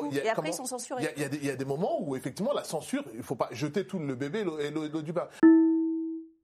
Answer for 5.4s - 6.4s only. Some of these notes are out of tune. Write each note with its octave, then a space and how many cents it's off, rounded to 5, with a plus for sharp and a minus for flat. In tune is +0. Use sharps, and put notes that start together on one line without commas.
E4 -25